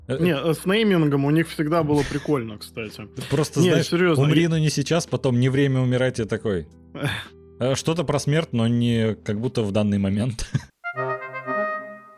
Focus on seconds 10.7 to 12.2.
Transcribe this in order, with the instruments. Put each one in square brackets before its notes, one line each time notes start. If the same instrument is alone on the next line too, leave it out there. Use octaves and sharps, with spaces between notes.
[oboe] F5
[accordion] C3 [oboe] D#5
[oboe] D#5
C5
C5
[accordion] C3 [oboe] D#5
[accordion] G#3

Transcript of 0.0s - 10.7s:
Не, с неймингом у них всегда было прикольно, кстати. Просто, не, знаешь, серьезно. умри, но не сейчас, потом не время умирать, и такой... Э, что-то про смерть, но не как будто в данный момент.